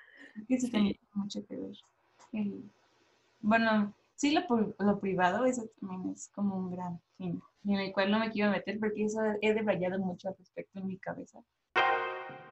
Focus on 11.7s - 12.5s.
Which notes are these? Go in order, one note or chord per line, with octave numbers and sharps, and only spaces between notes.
F#4 A#4 C5 D#5 G5